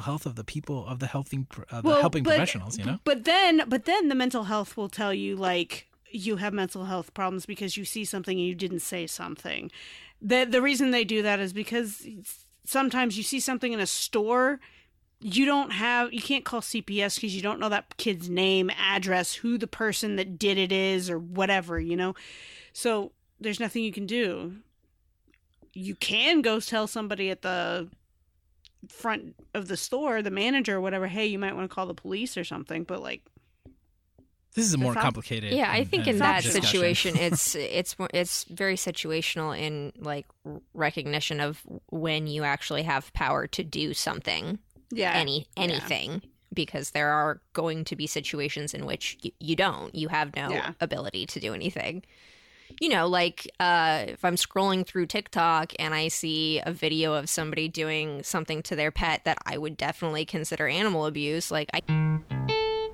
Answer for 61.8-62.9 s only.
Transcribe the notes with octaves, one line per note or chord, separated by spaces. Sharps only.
D#3
C2
A4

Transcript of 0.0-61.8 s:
health of the people of the helping uh, the helping but- professionals. You know. But then, but then the mental health will tell you like you have mental health problems because you see something and you didn't say something. The the reason they do that is because sometimes you see something in a store you don't have you can't call CPS because you don't know that kid's name, address, who the person that did it is or whatever, you know. So there's nothing you can do. You can go tell somebody at the front of the store, the manager or whatever, hey, you might want to call the police or something, but like This is a more complicated. Yeah, I think in that discussion. situation, it's it's more- it's very situational in like recognition of when you actually have power to do something, yeah. any anything, because there are going to be situations in which y- you don't. You have no Yeah. ability to do anything. You know, like uh, if I'm scrolling through TikTok and I see a video of somebody doing something to their pet that I would definitely consider animal abuse, like I